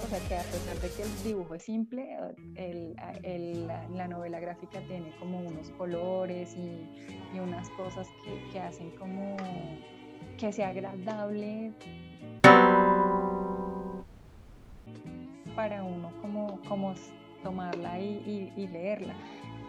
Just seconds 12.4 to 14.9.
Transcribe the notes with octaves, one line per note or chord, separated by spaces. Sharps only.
F#3 G3 B3 C4 B4